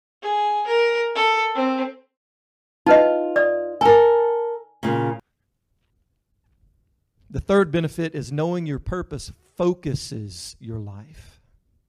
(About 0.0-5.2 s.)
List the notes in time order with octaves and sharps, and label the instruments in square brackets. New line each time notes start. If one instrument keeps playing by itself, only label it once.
[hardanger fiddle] G#4
A#4
A4
C4
[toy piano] D#4 B4 D#5 [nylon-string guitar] F4
[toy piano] D5 D#6
[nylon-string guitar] A4 A#4 [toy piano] G#5
[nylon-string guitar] A#2 C#3